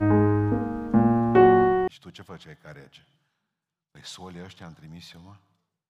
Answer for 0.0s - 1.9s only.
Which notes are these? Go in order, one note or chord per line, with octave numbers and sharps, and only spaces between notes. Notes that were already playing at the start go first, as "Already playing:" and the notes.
Already playing: G#2 D#4
G#3
A#3
A#2
F#3 F#4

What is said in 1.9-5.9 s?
Și tu ce făceai ca rege? Păi solii ăștia am trimis eu, mă?